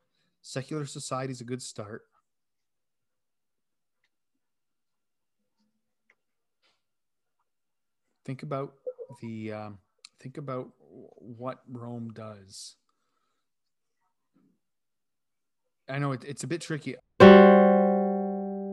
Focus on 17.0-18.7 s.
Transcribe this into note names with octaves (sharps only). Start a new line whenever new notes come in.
G3 F#4 C5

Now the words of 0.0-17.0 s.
Secular society is a good start. Think about the um, think about what Rome does. I know it, it's a bit tricky.